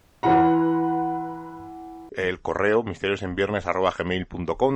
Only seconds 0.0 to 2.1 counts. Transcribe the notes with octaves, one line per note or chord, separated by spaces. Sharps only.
E3 B4 F#5 A#5 C6